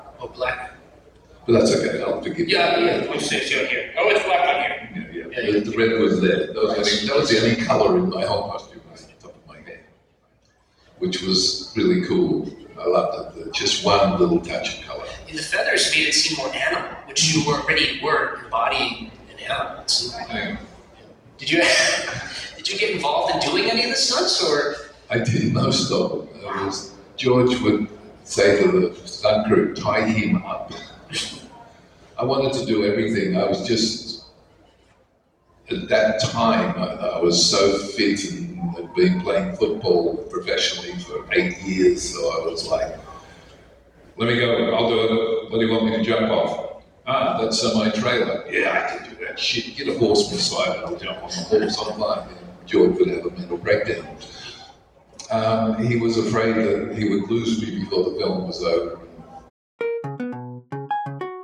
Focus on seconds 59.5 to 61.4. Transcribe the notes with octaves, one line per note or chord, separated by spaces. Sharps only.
A#4
C#3
B3
B2
C#3
G#5
C#3
F#4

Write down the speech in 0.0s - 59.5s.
Oh, black? But that's okay, I'll forgive you. Yeah, yeah, which is on here. Oh, it's black on here. Yeah, yeah. Yeah, The, the red was there. That was, the only, that was the only color in my whole costume, the top of my head, which was really cool. I loved it. The- Just one little touch of color. And the feathers made it seem more animal, which you already were embodying an animal. It seemed like. I, Did you, did you get involved in doing any of the stunts, or? I did most of it. I was, George would say to the stunt crew, tie him up. I wanted to do everything. I was just, at that time, I, I was so fit and had been playing football professionally for eight years. So I was like, let me go, I'll do it. What do you want me to jump off? Ah, that's uh, my trailer. Yeah, I can do that shit. Get a horse beside it. I'll jump on the horse online. And George would have a mental breakdown. Um, he was afraid that he would lose me before the film was over.